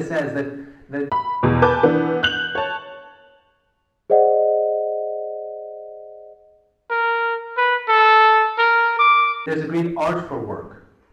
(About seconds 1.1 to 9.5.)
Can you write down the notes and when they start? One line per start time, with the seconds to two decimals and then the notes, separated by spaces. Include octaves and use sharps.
1.12 B5
1.43 E2 B2
1.62 B4 G#5 A5 D6 G6
1.83 E3 B3 D4
2.23 F#6 G6 F#7
2.55 C#5 A5
4.10 G#4 C5 D5 D#5 F#5
6.90 A#4
7.57 B4
7.88 A4
8.58 A#4
8.99 D6